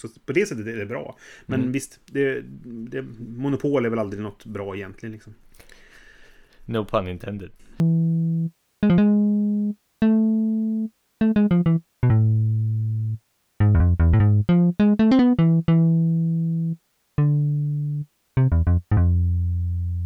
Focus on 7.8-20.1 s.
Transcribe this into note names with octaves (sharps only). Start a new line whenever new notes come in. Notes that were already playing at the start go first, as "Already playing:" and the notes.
Already playing: E3
G#3
F3
G#3
A3
A3
G#3
F3
E3
B2
A2
G#2
E2
F2
E2
A2
G#2
F3
G#3
A3
C4
B3
E3
E3
D3
C3
E2
F2
G#2
F2